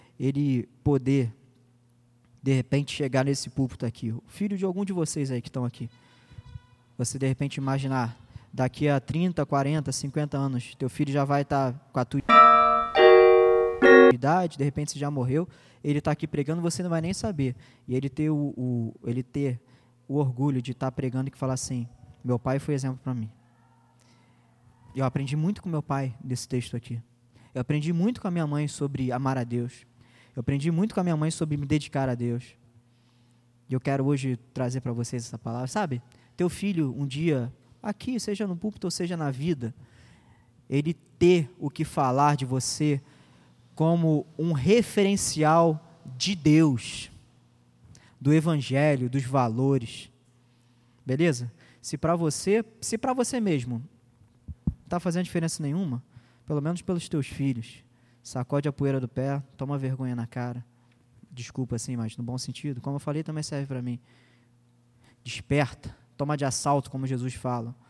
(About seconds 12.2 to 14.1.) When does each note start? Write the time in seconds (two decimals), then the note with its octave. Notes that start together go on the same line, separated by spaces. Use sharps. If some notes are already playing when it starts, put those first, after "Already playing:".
12.29 A#3 D#5 D6 E6 D7
12.95 F#4 A#4 D#5 G5
13.82 C4 F#4 A#4 C#5 A#6